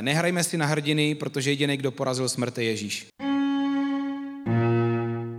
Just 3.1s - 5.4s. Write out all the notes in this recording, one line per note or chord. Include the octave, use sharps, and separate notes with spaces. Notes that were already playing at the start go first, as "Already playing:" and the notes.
C#4
A#2